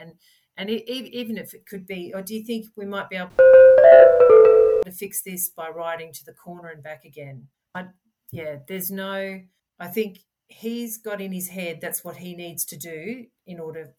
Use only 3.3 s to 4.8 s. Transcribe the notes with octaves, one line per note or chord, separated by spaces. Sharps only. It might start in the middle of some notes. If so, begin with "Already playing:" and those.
C5
C5
D5
E5
C5
B4
B4
A4
B4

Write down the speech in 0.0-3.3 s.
And and e- even if it could be, or do you think we might be able